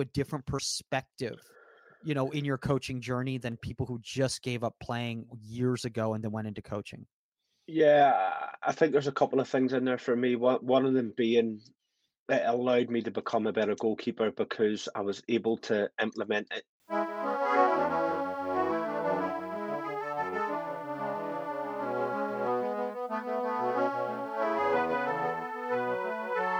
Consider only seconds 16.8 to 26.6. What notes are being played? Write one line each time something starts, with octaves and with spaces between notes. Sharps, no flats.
G#3 E4
G#3
B3 C#4
B3 G#4
B2 F#4
E4
E2
D4
E3 C#4
F#2
F#2
F#2
E3 F#4
A3 E4
E3 D4
F#2 D4
D3 E4
F#2
G#3
D3
D3 G#4
D3 A4
F#2 A4
G#3 A4
E3 D4
C#3
C#3
G#3
E3
C#3
C#3
G#3
B2 C#4
G#3
G#3
B2
B3
G#3
B3
B3
A3 B3
A3
A3
B2
B2 C#4
B2
A3
A3
C#3 E4
E2 G#4
B3 B4
C#3 B4
E2 A4
B3
B3
B3
B2 B4
F#3
A3
F#3
F#3 A4